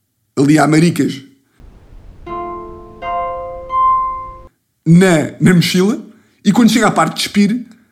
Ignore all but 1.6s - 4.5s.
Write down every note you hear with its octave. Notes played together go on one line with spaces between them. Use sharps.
A3 F4
C5 F5 A#5 D#6
C6